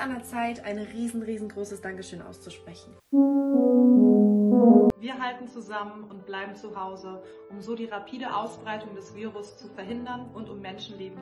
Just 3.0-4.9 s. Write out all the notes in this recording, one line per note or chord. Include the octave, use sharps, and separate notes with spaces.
C#4
B3
G#3
B3
A#3
G#3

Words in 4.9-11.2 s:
Wir halten zusammen und bleiben zu Hause, um so die rapide Ausbreitung des Virus zu verhindern und um Menschenleben